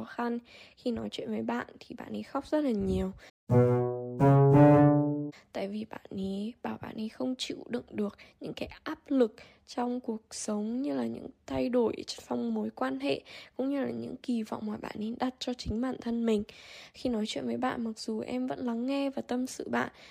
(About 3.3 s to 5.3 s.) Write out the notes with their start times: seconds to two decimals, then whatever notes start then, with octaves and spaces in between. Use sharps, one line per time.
3.50 B2
4.19 C#3
4.53 D3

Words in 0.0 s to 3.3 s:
khăn. Khi nói chuyện với bạn thì bạn ấy khóc rất là nhiều